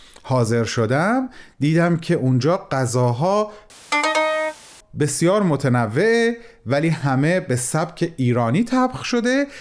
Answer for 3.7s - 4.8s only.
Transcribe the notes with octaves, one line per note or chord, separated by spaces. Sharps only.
D4
D#4
D#4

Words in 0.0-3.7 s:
حاضر شدم دیدم که اونجا غذاها